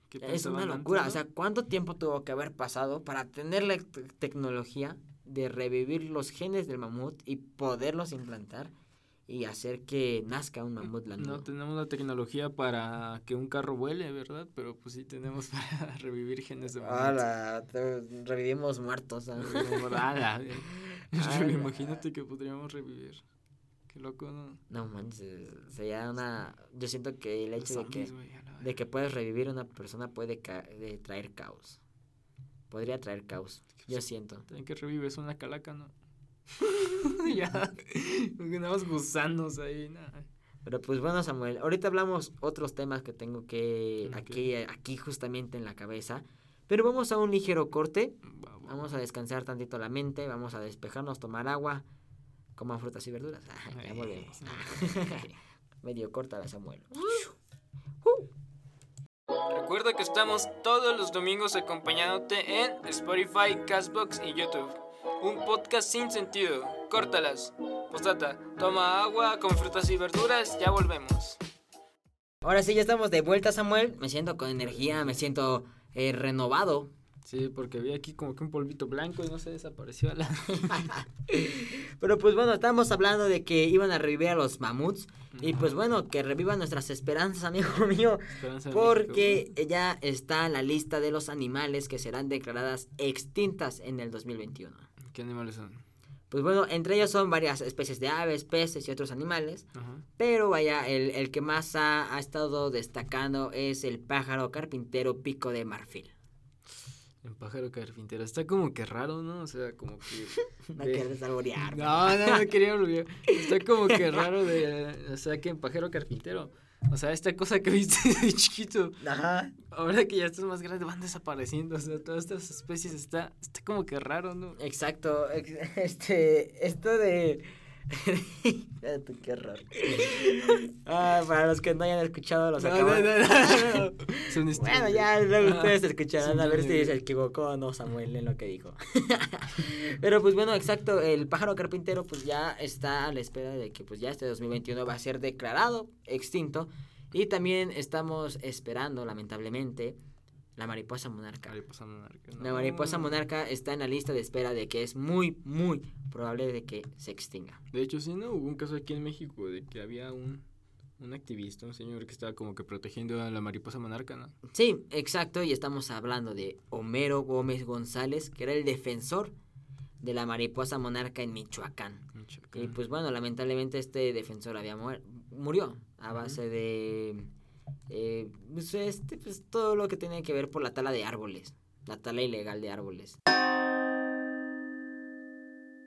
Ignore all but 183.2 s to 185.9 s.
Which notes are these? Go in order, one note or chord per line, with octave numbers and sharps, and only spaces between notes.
C4 D#4 F#4 A6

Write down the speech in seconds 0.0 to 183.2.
¿Qué Es una locura, o sea? ¿cuánto tiempo tuvo que haber pasado para tener la te- tecnología de revivir los genes del mamut y poderlos implantar y hacer que nazca un mamut lanudo? No tenemos la tecnología para que un carro vuele, ¿verdad? Pero pues sí tenemos para revivir genes de mamut. Te- revivimos muertos. Imagínate que podríamos revivir. Qué loco, ¿no? No manches, sería una... Yo siento que el hecho de que, la de que puedes revivir una persona puede ca- de traer caos. Podría traer caos, yo siento. También que revives una calaca, ¿no? ya. Unos gusanos ahí, nada. Pero pues bueno, Samuel, ahorita hablamos otros temas que tengo que aquí, aquí justamente en la cabeza. Pero vamos a un ligero corte. Va, va, Vamos a descansar tantito la mente, vamos a despejarnos, tomar agua, coman frutas y verduras. Ah, ya volvemos. Medio corta la Samuel. Recuerda que estamos todos los domingos acompañándote en Spotify, Castbox y YouTube. Un podcast sin sentido. Córtalas. Postdata, toma agua con frutas y verduras, ya volvemos. Ahora sí, ya estamos de vuelta, Samuel. Me siento con energía, me siento eh, renovado. Sí, porque vi aquí como que un polvito blanco y no se desapareció la... Pero pues bueno, estamos hablando de que iban a revivir a los mamuts. Y pues bueno, que revivan nuestras esperanzas, amigo mío. Esperanza Porque ya está en la lista de los animales que serán declaradas extintas en el 2021. México. ¿Qué animales son? Pues bueno, entre ellos son varias especies de aves, peces y otros animales. Ajá. Pero vaya, el, el que más ha, ha estado destacando es el pájaro carpintero pico de marfil. El pájaro carpintero. Está como que raro, ¿no? O sea, como que... No de- quieres alborear. No, no, no quería olvidar. Está como que raro de... O sea, que en pájaro carpintero. O sea, esta cosa que viste de chiquito. Ajá. Ahora que ya estás más grande van desapareciendo. O sea, todas estas especies está, está como que raro, ¿no? Exacto. ex- Este, esto de... Qué horror. Ah, para los que no hayan escuchado los No, no, no. Son Bueno, ya luego Ah, ustedes escucharán a ver si se equivocó o no Samuel en lo que dijo. Pero pues bueno, exacto, el pájaro carpintero pues ya está a la espera de que pues ya este 2021 va a ser declarado extinto y también estamos esperando lamentablemente la mariposa monarca. Mariposa monarca. La mariposa monarca está en la lista de espera de que es muy muy probable de que se extinga. De hecho, sí, ¿no? Hubo un caso aquí en México de que había un, un activista, un señor que estaba como que protegiendo a la mariposa monarca, ¿no? Sí, exacto, y estamos hablando de Homero Gómez González, que era el defensor de la mariposa monarca en Michoacán. Michoacán. Y pues bueno, lamentablemente este defensor había muer- murió a base de eh, pues, este, pues, todo lo que tiene que ver por la tala de árboles, la tala ilegal de árboles.